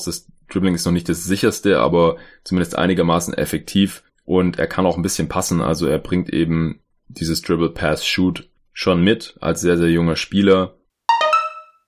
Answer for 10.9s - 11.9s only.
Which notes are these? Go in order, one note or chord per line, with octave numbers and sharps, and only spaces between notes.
A#5
D#5
E6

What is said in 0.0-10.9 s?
Das Dribbling ist noch nicht das sicherste, aber zumindest einigermaßen effektiv und er kann auch ein bisschen passen. Also er bringt eben dieses Dribble Pass Shoot schon mit als sehr, sehr junger Spieler.